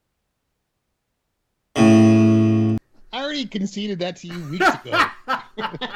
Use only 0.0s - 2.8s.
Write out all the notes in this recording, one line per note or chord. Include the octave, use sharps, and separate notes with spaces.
A2 C#3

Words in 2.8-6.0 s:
I already conceded that to you weeks ago.